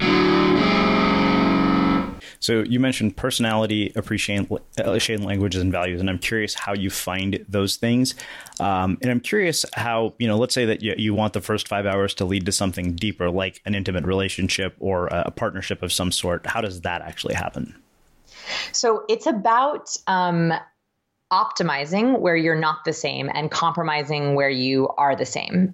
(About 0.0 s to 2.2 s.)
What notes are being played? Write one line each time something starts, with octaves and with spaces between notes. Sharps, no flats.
D3 F#3
F#2 G#3